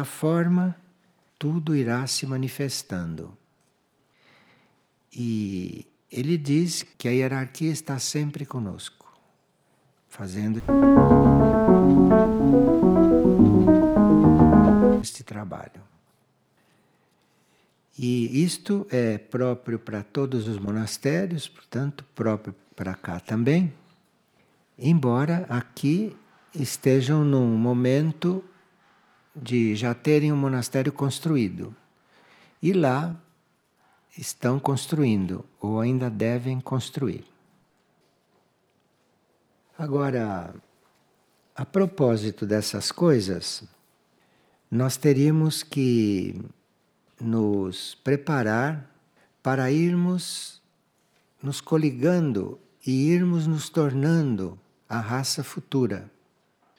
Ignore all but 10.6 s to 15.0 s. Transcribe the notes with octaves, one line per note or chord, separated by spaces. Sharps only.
C#4
C#4
C#2
C#2
C#2
A3
A3
F#3
C#3
F#3
A3
A3
C#3
B3
E4
F#3
E4
B3
F#3
G#2
F#3
D#4
D#4
G#3
D#3
D#2
D#2
G#3
G#3
B3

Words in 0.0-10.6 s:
forma tudo irá se manifestando. E ele diz que a hierarquia está sempre conosco, fazendo